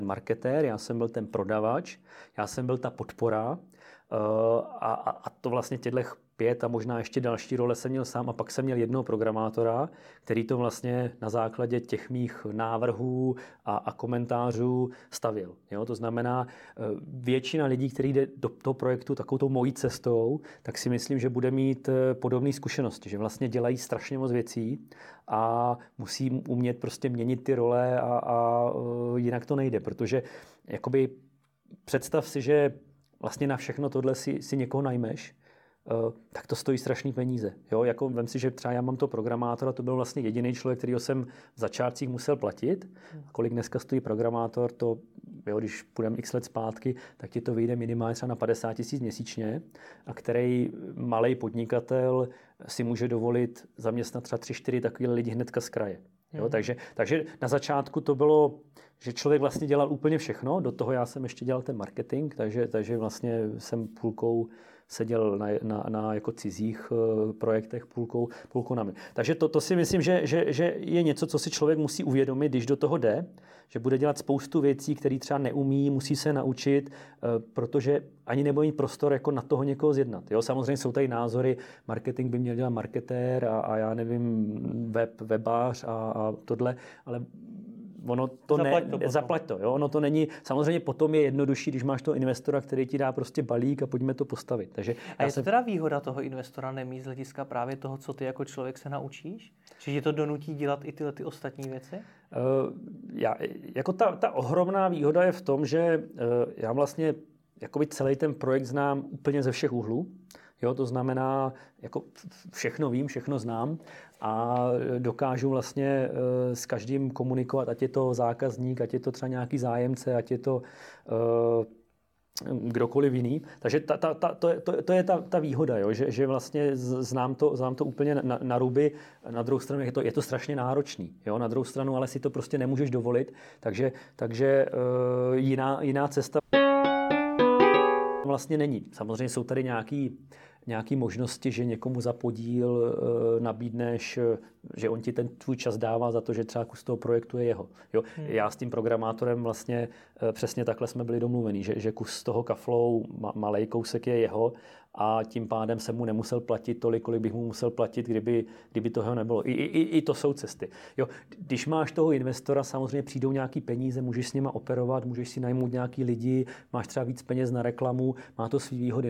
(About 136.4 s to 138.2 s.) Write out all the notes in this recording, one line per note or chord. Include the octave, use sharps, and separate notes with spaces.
C#4 C#5 D#5
F#5
D4
B3
G4 G#4
C#5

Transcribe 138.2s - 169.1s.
vlastně není. Samozřejmě jsou tady nějaký nějaké možnosti, že někomu za podíl e, nabídneš, eh, že on ti ten tvůj čas dává za to, že třeba kus toho projektu je jeho. Jo? Hmm. Já s tím programátorem vlastně e, přesně takhle jsme byli domluveni, že, že kus toho kaflou, ma, malej kousek je jeho a tím pádem se mu nemusel platit tolik, kolik bych mu musel platit, kdyby, kdyby toho nebylo. I, i, I to jsou cesty. Jo, když máš toho investora, samozřejmě přijdou nějaký peníze, můžeš s nima operovat, můžeš si najmout nějaký lidi, máš třeba víc peněz na reklamu, má to své výhody.